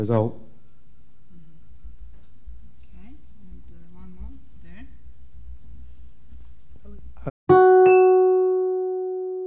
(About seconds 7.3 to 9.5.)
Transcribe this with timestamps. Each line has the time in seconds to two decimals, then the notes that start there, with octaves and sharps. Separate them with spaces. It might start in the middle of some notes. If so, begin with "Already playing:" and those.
7.49 F#4
7.86 E7